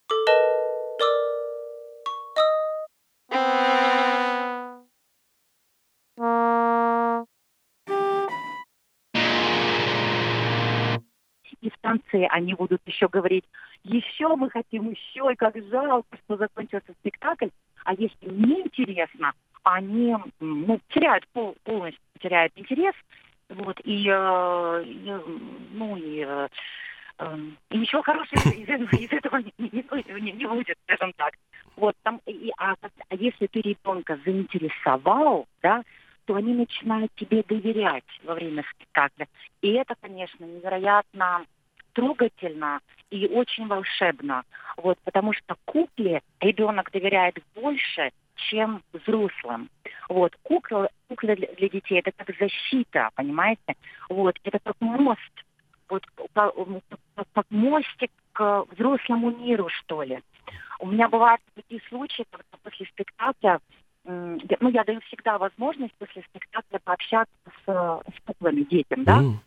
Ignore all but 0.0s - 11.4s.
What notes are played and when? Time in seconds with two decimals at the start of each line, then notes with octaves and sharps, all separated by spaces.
0.10 A4 D6
0.27 A#4 B4 D#5 A5
1.00 A#4 D5 D6 E6
2.06 C#6
2.36 D#5 D#6 E6
3.32 B3 C4
6.20 A#3
7.89 G4
8.31 B5
9.15 A#2 G#3